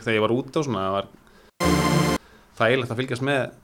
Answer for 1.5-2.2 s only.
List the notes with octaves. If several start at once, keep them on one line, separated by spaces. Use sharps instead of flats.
D#2 D3 F3 C6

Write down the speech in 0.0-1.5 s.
þegar ég var út á svona það var